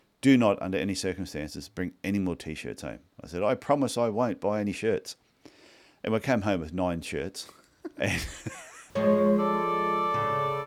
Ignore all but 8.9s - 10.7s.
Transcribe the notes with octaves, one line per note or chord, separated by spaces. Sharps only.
F3 G#3 C#5
A4 D5
C#3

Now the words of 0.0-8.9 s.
"Do not, under any circumstances, bring any more t-shirts home." I said, "I promise I won't buy any shirts." And I came home with nine shirts, and